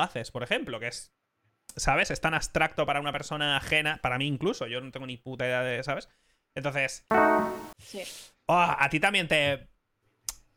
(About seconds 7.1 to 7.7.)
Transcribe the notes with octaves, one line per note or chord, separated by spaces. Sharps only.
A3 D#4 F#4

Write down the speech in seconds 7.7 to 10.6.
Sí. Oh, a ti también te.